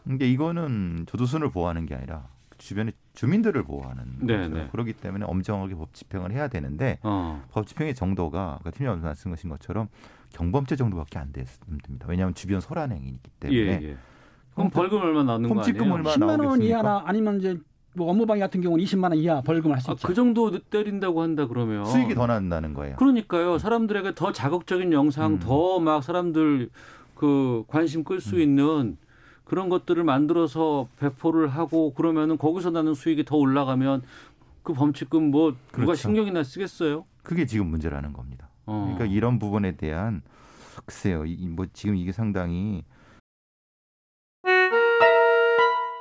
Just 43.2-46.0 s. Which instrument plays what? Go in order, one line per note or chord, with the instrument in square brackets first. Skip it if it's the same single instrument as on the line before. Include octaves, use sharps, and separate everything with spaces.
[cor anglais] F#4
A#4
[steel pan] E5 A#5 E6
B5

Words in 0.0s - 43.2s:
근데 이거는 조두순을 보호하는 게 아니라 주변의 주민들을 보호하는 네, 거죠. 네. 그렇기 때문에 엄정하게 법 집행을 해야 되는데 어. 법 집행의 정도가 아까 팀장님 말씀하신 것처럼 경범죄 정도밖에 안 됐습니다. 왜냐하면 주변 소란행위이기 예, 때문에 예. 그럼 벌금 얼마 나오는 거 범칙금 아니에요? 얼마 10만 원 나오겠습니까? 이하나 아니면 이제 뭐 업무방해 같은 경우는 20만 원 이하 벌금을 할수 아, 있죠. 그 정도 때린다고 한다 그러면 수익이 더 난다는 거예요. 그러니까요. 사람들에게 더 자극적인 영상, 음. 더막 사람들 그 관심 끌 음. 수 있는 그런 것들을 만들어서 배포를 하고 그러면은 거기서 나는 수익이 더 올라가면 그 범칙금 뭐 누가 그렇죠. 신경이나 쓰겠어요? 그게 지금 문제라는 겁니다. 어. 그러니까 이런 부분에 대한 글쎄요, 이- 뭐 지금 이게 상당히